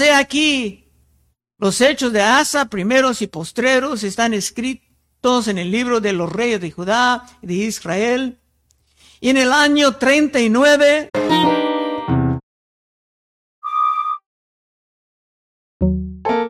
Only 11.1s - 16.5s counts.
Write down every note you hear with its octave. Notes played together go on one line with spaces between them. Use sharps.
G2 G#3 C5
F3 D#4 A#4
A#3 D4 D#4 G4 B4
E2 C3
D6 D#6
D#2 F#3
A#3 A4 C5 G#5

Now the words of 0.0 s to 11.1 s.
he aquí, los hechos de Asa, primeros y postreros, están escritos en el libro de los reyes de Judá y de Israel. Y en el año 39